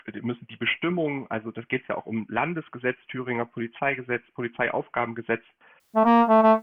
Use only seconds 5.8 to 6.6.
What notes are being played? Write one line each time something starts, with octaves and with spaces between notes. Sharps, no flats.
A3
A#3
A3
A3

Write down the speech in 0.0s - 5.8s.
müssen die Bestimmungen, also das geht ja auch um Landesgesetz, Thüringer Polizeigesetz, Polizeiaufgabengesetz,